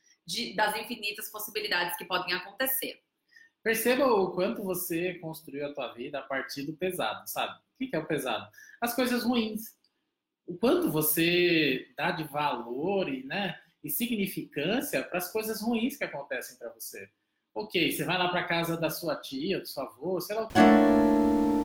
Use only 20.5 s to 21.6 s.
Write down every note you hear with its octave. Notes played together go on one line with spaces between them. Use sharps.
A3 A#3 D4 E4 C#5 F#5